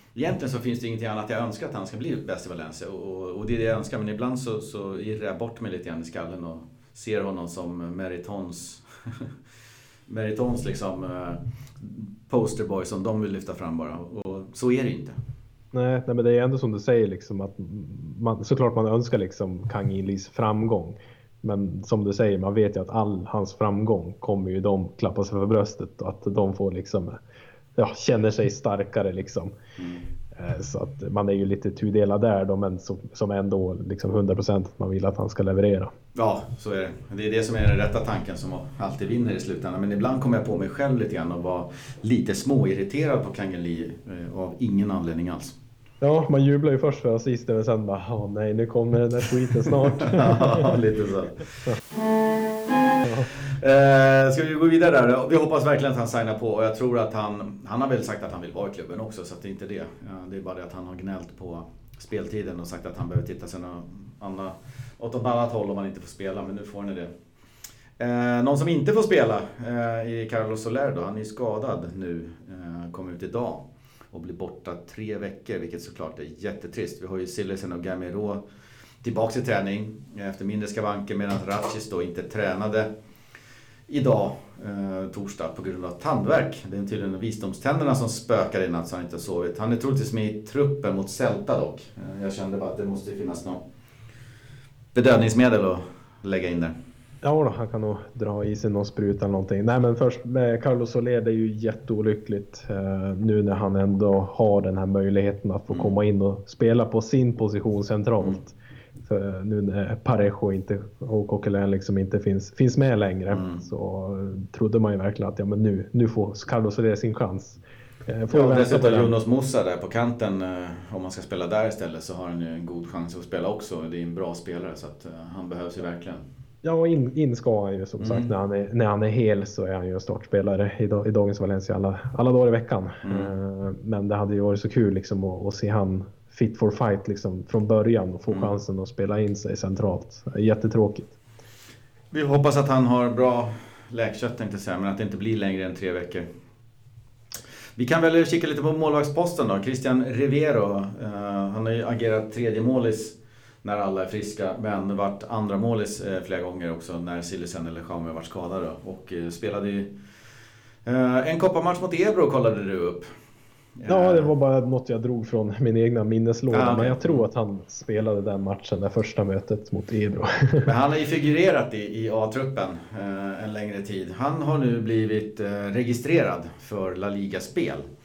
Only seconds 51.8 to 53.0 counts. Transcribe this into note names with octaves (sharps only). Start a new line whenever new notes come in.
A3
C4 G#5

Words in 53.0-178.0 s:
eh, ska vi gå vidare där? Vi hoppas verkligen att han signar på och jag tror att han, han har väl sagt att han vill vara i klubben också så att det är inte det. Ja, det är bara det att han har gnällt på speltiden och sagt att han behöver titta sig andra, åt något annat håll om han inte får spela men nu får han det. Eh, någon som inte får spela eh, är Carlos Soler då. Han är ju skadad nu. Eh, kom ut idag och blir borta tre veckor, vilket såklart är jättetrist. Vi har ju Sillesen och Gamero tillbaks i träning efter mindre skavanker medan Ratchis då inte tränade idag, eh, torsdag, på grund av tandvärk. Det är tydligen visdomständerna som spökar i natt så han inte har sovit. Han är troligtvis med i truppen mot Celta dock. Eh, jag kände bara att det måste finnas något bedövningsmedel att lägga in där. Ja, då, han kan nog dra i sig någon spruta eller någonting. Nej, men först med Carlos Soler, det är ju jätteolyckligt uh, nu när han ändå har den här möjligheten att få mm. komma in och spela på sin position centralt. Mm. För nu när Parejo inte, och Coquelin liksom inte finns, finns med längre mm. så trodde man ju verkligen att ja, men nu, nu får Carlos Soler sin chans. Får ja, dessutom Jonas Musa där på kanten, uh, om man ska spela där istället så har han ju en god chans att spela också. Det är en bra spelare så att han behövs ju verkligen. Ja, in, in ska han ju som sagt. Mm. När, han är, när han är hel så är han ju startspelare i, i dagens Valencia alla, alla dagar i veckan. Mm. Uh, men det hade ju varit så kul liksom att, att se han fit for fight liksom från början och få mm. chansen att spela in sig centralt. Jättetråkigt. Vi hoppas att han har bra läkkött tänkte jag säga, men att det inte blir längre än tre veckor. Vi kan väl kika lite på målvaktsposten då. Christian Rivero. Uh, han har ju agerat tredje målis när alla är friska. Men varit andra målis uh, flera gånger också när Sillisen eller Jaume varit skadade. Och uh, spelade ju en kopparmatch mot Ebro kollade du upp. Ja, det var bara något jag drog från min egna minneslåda. Ja, okay. Men jag tror att han spelade den matchen, det första mötet mot Ebro. Men han har ju figurerat i, i A-truppen eh, en längre tid. Han har nu blivit eh, registrerad för La Liga-spel.